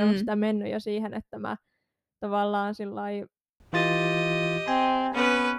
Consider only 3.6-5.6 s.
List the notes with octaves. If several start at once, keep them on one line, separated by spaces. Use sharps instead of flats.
E3 F4 G4 D#5 A6
C4 G#5
B3 C#4 B4